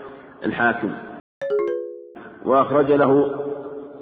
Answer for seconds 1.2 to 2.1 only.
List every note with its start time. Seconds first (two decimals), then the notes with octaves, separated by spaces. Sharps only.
1.42 C#5
1.50 G#4
1.59 F4
1.68 B4